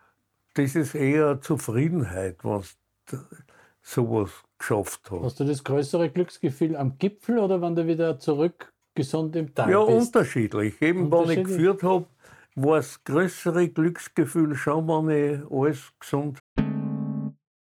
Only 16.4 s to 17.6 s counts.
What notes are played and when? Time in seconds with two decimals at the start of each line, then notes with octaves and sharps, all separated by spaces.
16.58 D3 G#3 A3 C4